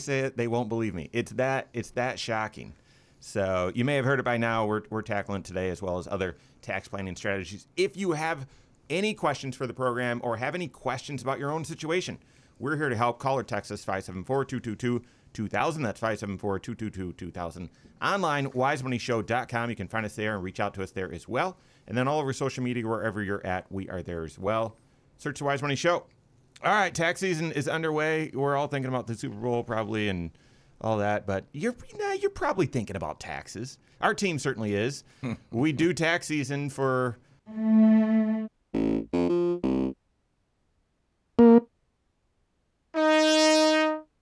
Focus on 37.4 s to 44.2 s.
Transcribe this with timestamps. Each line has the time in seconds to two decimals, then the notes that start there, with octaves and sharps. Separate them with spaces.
37.54 A3
38.73 A1
39.13 F2
39.29 F3
39.63 C2
41.39 A#3
42.96 D#4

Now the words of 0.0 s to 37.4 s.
say it, they won't believe me. It's that it's that shocking. So you may have heard it by now. We're, we're tackling today as well as other tax planning strategies. If you have any questions for the program or have any questions about your own situation, we're here to help. Call or text us 574 222 2000. That's 574 222 2000. Online, wisemoneyshow.com. You can find us there and reach out to us there as well. And then all over social media, wherever you're at, we are there as well. Search the Wise Money Show. All right, tax season is underway. We're all thinking about the Super Bowl probably and all that, but you're nah, you're probably thinking about taxes. Our team certainly is. we do tax season for,